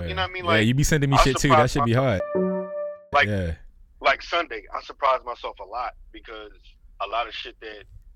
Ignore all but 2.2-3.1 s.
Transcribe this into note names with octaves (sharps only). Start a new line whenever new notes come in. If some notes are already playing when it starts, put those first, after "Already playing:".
Already playing: D5
F#3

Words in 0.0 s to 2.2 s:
yeah. You know what I mean? yeah, Like you be sending me I shit too. That should be hard.